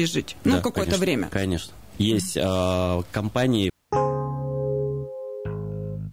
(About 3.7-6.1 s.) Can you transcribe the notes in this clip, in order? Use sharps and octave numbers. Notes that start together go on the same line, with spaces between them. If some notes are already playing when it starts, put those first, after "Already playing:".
D2 C#3 B3 G#4 C5
G#1